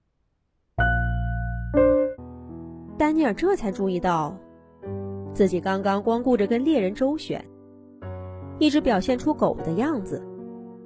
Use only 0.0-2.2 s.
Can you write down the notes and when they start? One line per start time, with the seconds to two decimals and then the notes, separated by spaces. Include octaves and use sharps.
0.78 A#1 F5 F#6
1.74 D4 C5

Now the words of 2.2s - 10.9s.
丹尼尔这才注意到，自己刚刚光顾着跟猎人周旋，一直表现出狗的样子，